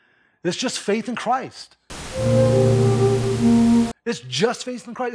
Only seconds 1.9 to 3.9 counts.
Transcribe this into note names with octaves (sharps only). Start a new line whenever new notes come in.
D2 A#2 C5
G4
A#3